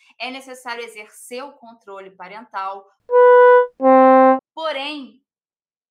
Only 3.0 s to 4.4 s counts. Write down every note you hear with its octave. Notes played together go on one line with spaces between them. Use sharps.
B4
C4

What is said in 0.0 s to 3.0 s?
é necessário exercer o controle parental,